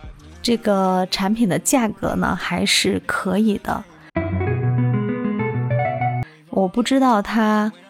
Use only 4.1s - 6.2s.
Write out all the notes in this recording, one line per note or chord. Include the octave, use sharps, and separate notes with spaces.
F#2 E4
F#2
F#4
B2 G#4
B2
B3
G#3
B3
G#3
B2 A4
B2
B2 D5
F#5
B2 E5
B2 F#5